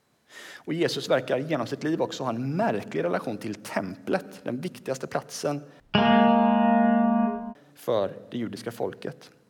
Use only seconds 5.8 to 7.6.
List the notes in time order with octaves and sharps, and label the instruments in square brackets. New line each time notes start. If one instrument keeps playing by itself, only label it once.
[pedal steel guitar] G#3 A#3